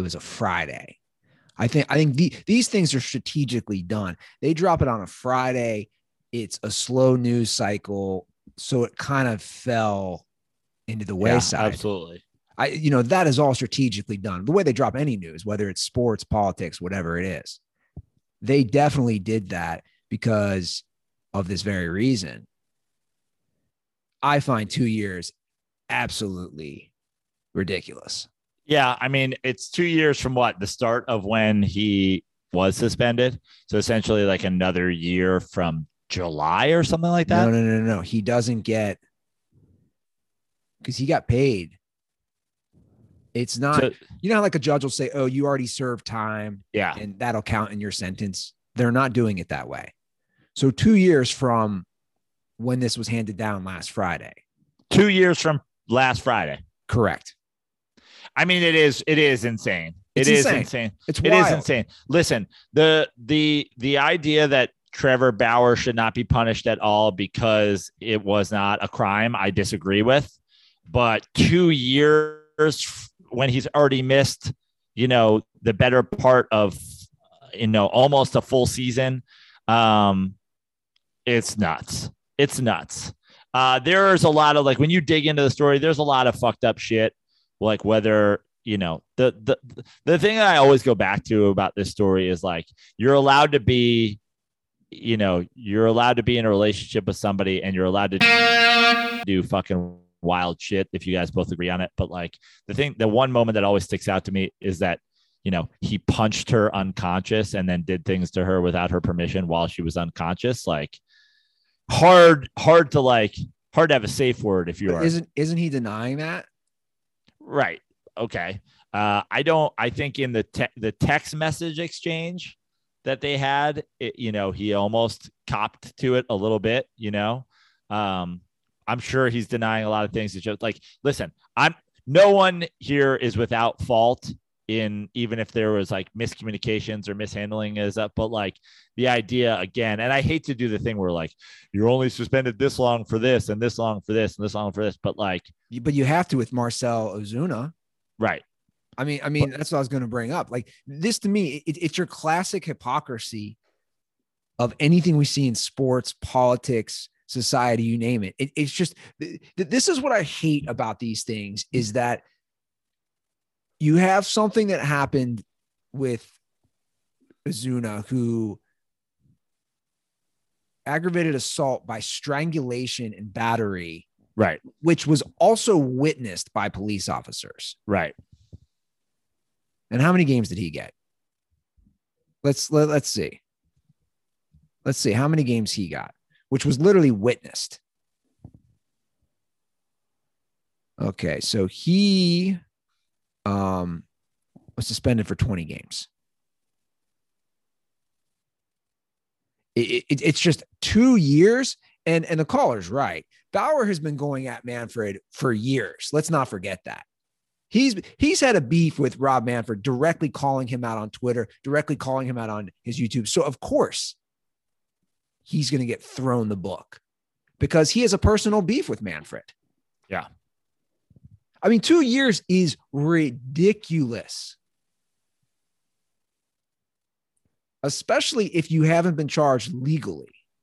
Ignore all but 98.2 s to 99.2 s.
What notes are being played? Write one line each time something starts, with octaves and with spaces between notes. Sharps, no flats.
A#3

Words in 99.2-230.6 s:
do fucking wild shit if you guys both agree on it but like the thing the one moment that always sticks out to me is that you know he punched her unconscious and then did things to her without her permission while she was unconscious like hard hard to like hard to have a safe word if you But are isn't isn't he denying that? Right. Okay. Uh, I don't. I think in the te- the text message exchange that they had, it, you know, he almost copped to it a little bit. You know, um, I'm sure he's denying a lot of things. It's just like, listen, I'm no one here is without fault in even if there was like miscommunications or mishandling is up, but like the idea again, and I hate to do the thing where like you're only suspended this long for this and this long for this and this long for this, but like But you have to with Marcel Ozuna. Right. I mean, I mean, but, that's what I was going to bring up. Like this to me, it, it's your classic hypocrisy of anything we see in sports, politics, society, you name it. it it's just this is what I hate about these things is that you have something that happened with Ozuna who aggravated assault by strangulation and battery right. Which was also witnessed by police officers. Right. And how many games did he get? Let's let, let's see. Let's see how many games he got which was literally witnessed. Okay so he um was suspended for 20 games. It, it, it's just two years and and the caller's right bauer has been going at manfred for years. Let's not forget that. He's he's had a beef with rob manfred directly calling him out on twitter directly calling him out on his youtube. So of course he's going to get thrown the book because he has a personal beef with manfred. Yeah. I mean two years is ridiculous. Especially if you haven't been charged legally.